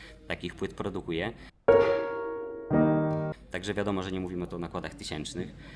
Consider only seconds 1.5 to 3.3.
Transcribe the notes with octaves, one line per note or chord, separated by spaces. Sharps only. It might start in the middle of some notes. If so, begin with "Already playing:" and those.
A#4 C#5
D#3 G3 A#3 D#4